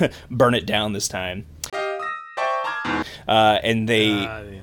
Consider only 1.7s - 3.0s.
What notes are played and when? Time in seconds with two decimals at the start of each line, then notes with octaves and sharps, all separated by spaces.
1.73 G4 D#5 F5
2.00 D#6 E6 A#6
2.37 C5 D5 E5 G5 A5 C#6
2.64 A5 A#5 C6 D6 F6 G#6
2.84 E2 G#2 B2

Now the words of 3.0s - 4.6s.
Uh, and they Ah, yeah.